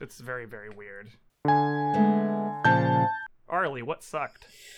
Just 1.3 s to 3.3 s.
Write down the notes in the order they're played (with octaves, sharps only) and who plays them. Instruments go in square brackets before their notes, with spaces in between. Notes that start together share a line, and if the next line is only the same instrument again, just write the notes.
[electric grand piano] D3 G#5
[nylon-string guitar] G#3 A3 B3
[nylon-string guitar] A#2 C#3 F3 [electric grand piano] A5 G6